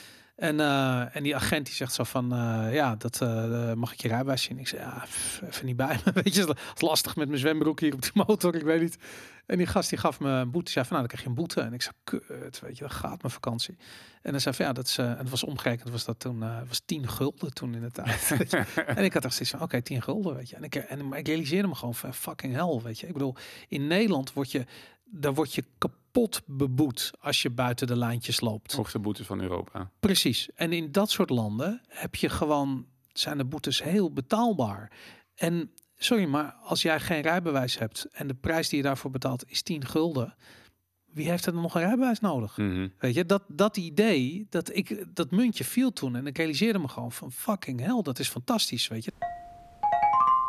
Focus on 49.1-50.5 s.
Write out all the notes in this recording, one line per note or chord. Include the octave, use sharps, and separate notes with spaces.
F5
G#5
F5
G#5
C6
D6
C6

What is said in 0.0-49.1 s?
En, eh, en die agent die zegt zo van, eh, ja, dat eh, mag ik je rijbewijs zien? Ik zei, ja, even niet bij me. Weet je, het is lastig met mijn zwembroek hier op die motor, ik weet niet. En die gast die gaf me een boete. Zei van, nou, dan krijg je een boete. En ik zei, kut, weet je, dat gaat mijn vakantie. En dan zei van, ja, dat is, en het was omgerekend, was dat toen, was 10 gulden toen in de tijd. en ik had echt zoiets van, oké, 10 gulden, weet je. En ik, en maar ik realiseerde me gewoon van, fucking hell, weet je. Ik bedoel, in Nederland word je, daar word je kapot beboet als je buiten de lijntjes loopt. Hoogste boetes van Europa. Precies. En in dat soort landen heb je gewoon, zijn de boetes heel betaalbaar. En sorry, maar als jij geen rijbewijs hebt en de prijs die je daarvoor betaalt is 10 gulden, wie heeft er dan nog een rijbewijs nodig? Mhm. Weet je, dat, dat idee, dat, ik, dat muntje viel toen en ik realiseerde me gewoon van fucking hell, dat is fantastisch, weet je.